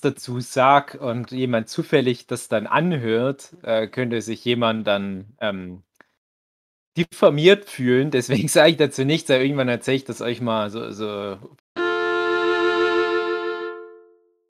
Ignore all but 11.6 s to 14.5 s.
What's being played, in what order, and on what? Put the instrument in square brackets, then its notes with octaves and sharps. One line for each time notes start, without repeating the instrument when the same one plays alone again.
[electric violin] F4 A4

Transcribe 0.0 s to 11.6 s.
dazu sag und jemand zufällig das dann anhört, äh, könnte sich jemand dann ähm, diffamiert fühlen. Deswegen sage ich dazu nichts, aber irgendwann erzähle ich das euch mal so, so